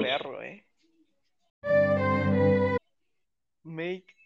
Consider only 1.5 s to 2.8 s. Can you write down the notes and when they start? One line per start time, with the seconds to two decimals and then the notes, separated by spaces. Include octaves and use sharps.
1.65 G2 D3 G3 C4 D5
2.00 C5
2.35 B4